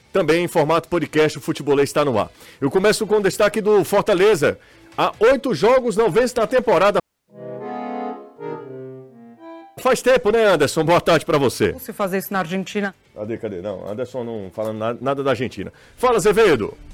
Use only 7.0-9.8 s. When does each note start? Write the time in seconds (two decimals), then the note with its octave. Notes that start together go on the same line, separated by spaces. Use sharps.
7.30 C3 E3 G#3
7.58 G#3 B3 C#4 F4 G#4 A4
8.39 B2 D#3 D4 G#4 A#4
8.57 C3
9.04 A#2
9.38 E4 G5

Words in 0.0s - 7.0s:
Também em formato podcast, o Futebolês está no ar. Eu começo com o destaque do Fortaleza. Há oito jogos não vence na temporada.